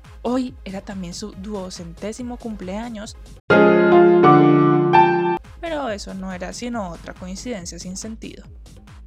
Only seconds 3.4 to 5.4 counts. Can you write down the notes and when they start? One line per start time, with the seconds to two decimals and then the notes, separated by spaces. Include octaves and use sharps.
3.50 F3 G#3 C#4 G#4 F6
3.92 F4
4.23 D3 F#5 D6
4.93 G5 A5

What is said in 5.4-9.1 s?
pero eso no era sino otra coincidencia sin sentido.